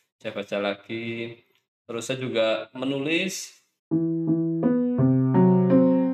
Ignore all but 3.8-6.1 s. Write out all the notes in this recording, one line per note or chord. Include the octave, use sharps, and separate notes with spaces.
E3
E3
B3
C3
F#3
C4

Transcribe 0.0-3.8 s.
saya baca lagi. Terus saya juga menulis